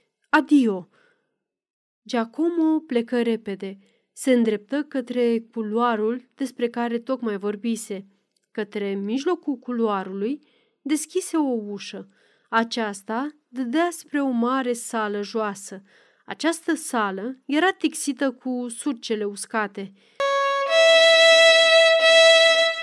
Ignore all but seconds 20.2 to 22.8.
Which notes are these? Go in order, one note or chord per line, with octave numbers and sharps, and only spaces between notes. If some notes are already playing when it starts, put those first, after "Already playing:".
Already playing: C#5
E5
E5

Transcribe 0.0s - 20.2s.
Adio! Giacomo plecă repede. Se îndreptă către culoarul despre care tocmai vorbise. Către mijlocul culoarului deschise o ușă. Aceasta dădea spre o mare sală joasă. Această sală era tixită cu surcele uscate.